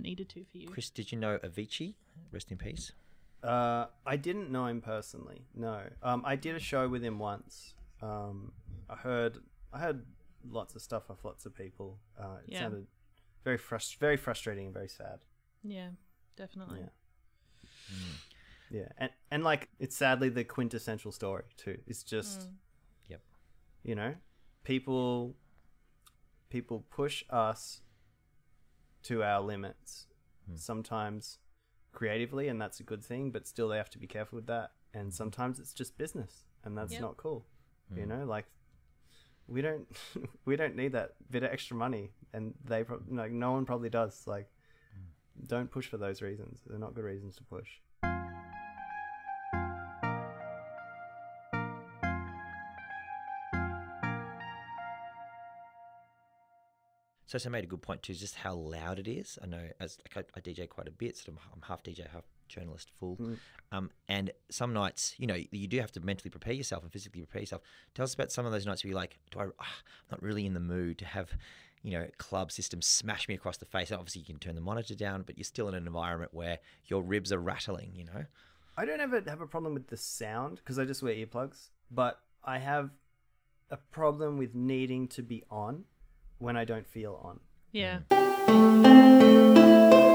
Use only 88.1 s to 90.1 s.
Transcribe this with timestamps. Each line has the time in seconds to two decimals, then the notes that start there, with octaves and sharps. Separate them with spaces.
88.11 G4
88.48 A3
88.84 C4
89.20 A3
89.56 E4
89.92 C5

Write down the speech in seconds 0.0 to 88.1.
needed to for you. Chris, did you know Avicii? Rest in peace. Uh, I didn't know him personally. No. Um, I did a show with him once. Um, I heard, I heard lots of stuff off lots of people. Uh, it Yeah. sounded very frust- very frustrating and very sad. Yeah, definitely. Yeah. Yeah. And, and like, it's sadly the quintessential story, too. It's just. Mm. Yep. you know people people push us to our limits hmm. sometimes creatively and that's a good thing but still they have to be careful with that and hmm. sometimes it's just business and that's Yep. not cool you hmm. know like we don't we don't need that bit of extra money and they prob- like no one probably does like don't push for those reasons they're not good reasons to push So, so made a good point too, just how loud it is. I know as like I, I DJ quite a bit, so I'm, I'm half DJ, half journalist, full. Um, and some nights, you know, you do have to mentally prepare yourself and physically prepare yourself. Tell us about some of those nights where you're like, do I? ah, I'm not really in the mood to have, you know, club system smash me across the face. And obviously, you can turn the monitor down, but you're still in an environment where your ribs are rattling. You know. I don't ever have a problem with the sound because I just wear earplugs, but I have a problem with needing to be on when I don't feel on. Yeah.